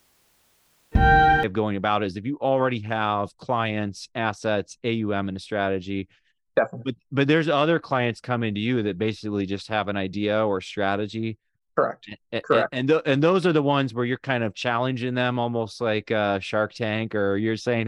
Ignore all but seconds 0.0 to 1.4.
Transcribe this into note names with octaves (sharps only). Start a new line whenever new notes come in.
D3 D#4 A#4 G5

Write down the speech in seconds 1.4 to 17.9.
of going about it. Is if you already have clients, assets, AUM, and a strategy, Definitely. But but there's other clients coming to you that basically just have an idea or strategy. Correct. And, Correct. And th- and those are the ones where you're kind of challenging them, almost like uh, Shark Tank, or you're saying,